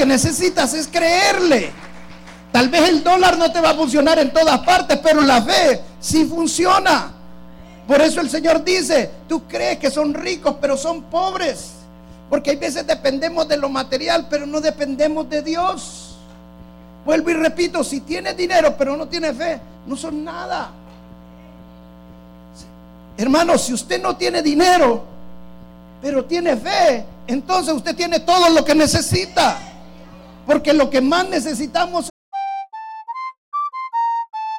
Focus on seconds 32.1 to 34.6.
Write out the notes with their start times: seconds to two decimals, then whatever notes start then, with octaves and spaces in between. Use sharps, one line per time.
32.33 G5
32.73 A5
33.08 A#5
33.14 C6
33.53 D6
33.73 C6
33.93 A#5
34.34 A5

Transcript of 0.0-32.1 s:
que necesitas, es creerle. Tal vez el dólar no te va a funcionar en todas partes, pero la fe sí funciona. Por eso el Señor dice, tú crees que son ricos, pero son pobres. Porque hay veces dependemos de lo material, pero no dependemos de Dios. Vuelvo y repito, si tienes dinero, pero no tienes fe, no son nada. Hermano, si usted no tiene dinero, pero tiene fe, entonces usted tiene todo lo que necesita. Porque lo que más necesitamos